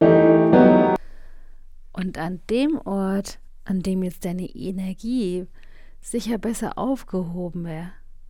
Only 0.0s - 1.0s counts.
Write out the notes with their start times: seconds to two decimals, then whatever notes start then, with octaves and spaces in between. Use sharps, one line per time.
0.01 E3 A3 D#4 G4
0.52 F#3 B3 D#4 G4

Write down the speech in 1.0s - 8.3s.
Und an dem Ort, an dem jetzt deine Energie sicher besser aufgehoben wäre,